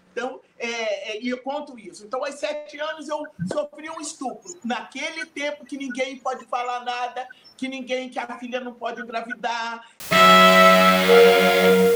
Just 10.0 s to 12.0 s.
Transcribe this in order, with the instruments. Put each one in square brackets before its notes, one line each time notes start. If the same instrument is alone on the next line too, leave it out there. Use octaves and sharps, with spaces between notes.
[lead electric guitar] F#2 [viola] E5
[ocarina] A#4 [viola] F5